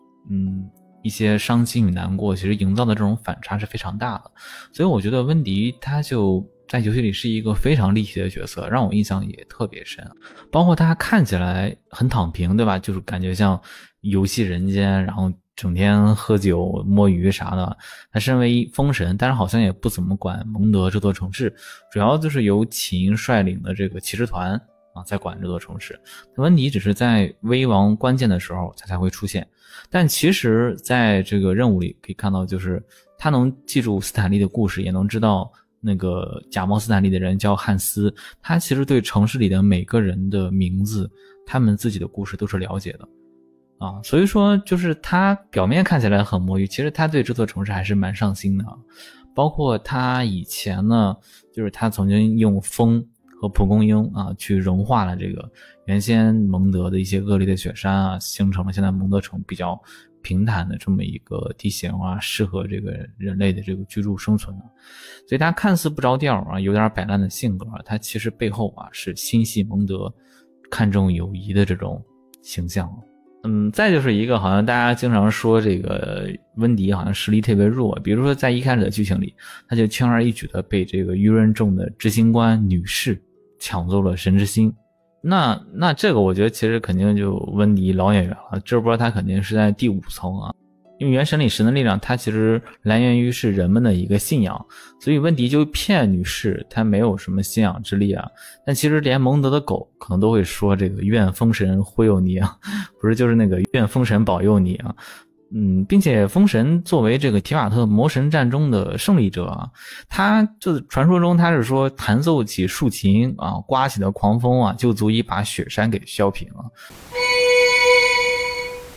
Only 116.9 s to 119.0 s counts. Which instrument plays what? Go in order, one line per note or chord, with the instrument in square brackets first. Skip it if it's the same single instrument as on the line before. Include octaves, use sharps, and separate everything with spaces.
[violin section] B4 C#7